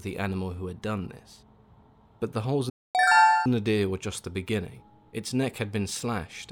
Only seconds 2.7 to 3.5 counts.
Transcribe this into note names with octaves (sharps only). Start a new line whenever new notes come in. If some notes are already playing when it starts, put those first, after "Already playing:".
F#5 A5 F6 G6 A6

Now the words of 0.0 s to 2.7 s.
the animal who had done this. But the holes